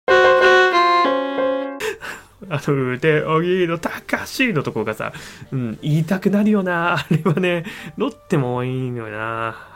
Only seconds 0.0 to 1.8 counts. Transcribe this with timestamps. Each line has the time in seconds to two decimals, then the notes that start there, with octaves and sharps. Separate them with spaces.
0.08 F#4 C5
0.24 C5
0.40 F#4 C5
0.73 F4
1.05 C#4 C5
1.38 C5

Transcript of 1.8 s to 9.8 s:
あの腕、おぎの高しのとこがさ、うん、言いたくなるよな。あれはね、ロッテも多いのよな。